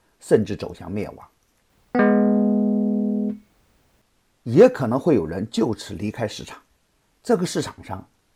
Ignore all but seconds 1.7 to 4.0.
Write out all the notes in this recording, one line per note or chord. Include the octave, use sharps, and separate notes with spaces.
G#3 B3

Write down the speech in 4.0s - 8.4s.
也可能会有人就此离开市场。这个市场上，